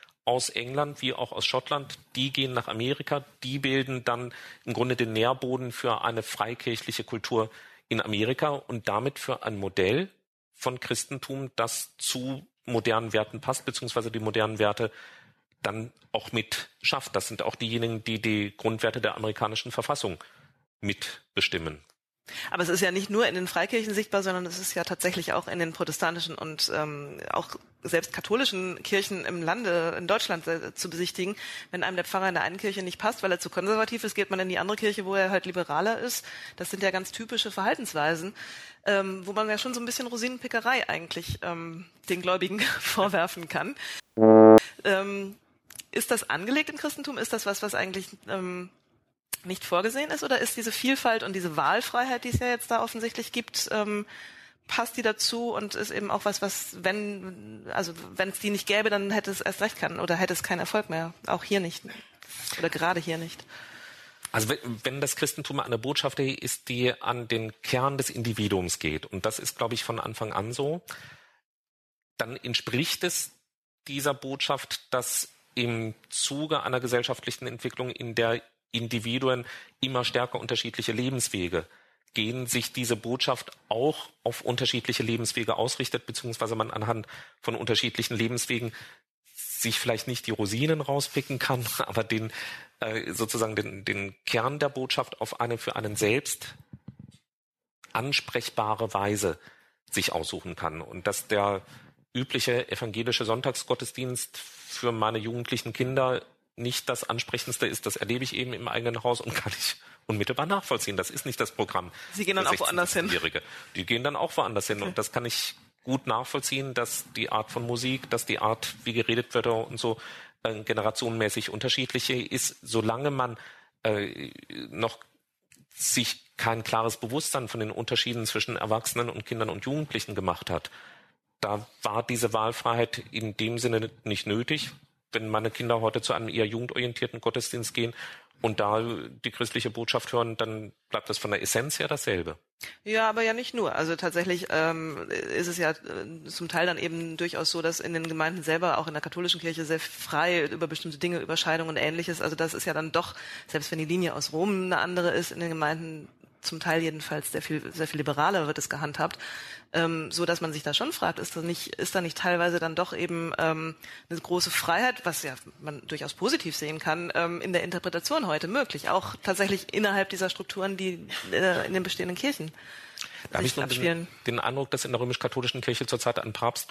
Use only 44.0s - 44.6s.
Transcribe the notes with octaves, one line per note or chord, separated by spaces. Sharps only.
A2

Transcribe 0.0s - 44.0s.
aus England wie auch aus Schottland, die gehen nach Amerika, die bilden dann im Grunde den Nährboden für eine freikirchliche Kultur in Amerika und damit für ein Modell von Christentum, das zu modernen Werten passt, beziehungsweise die modernen Werte dann auch mit schafft. Das sind auch diejenigen, die die Grundwerte der amerikanischen Verfassung mitbestimmen. Aber es ist ja nicht nur in den Freikirchen sichtbar, sondern es ist ja tatsächlich auch in den protestantischen und ähm, auch selbst katholischen Kirchen im Lande, in Deutschland äh, zu besichtigen. Wenn einem der Pfarrer in der einen Kirche nicht passt, weil er zu konservativ ist, geht man in die andere Kirche, wo er halt liberaler ist. Das sind ja ganz typische Verhaltensweisen, ähm, wo man ja schon so ein bisschen Rosinenpickerei eigentlich ähm, den Gläubigen vorwerfen kann.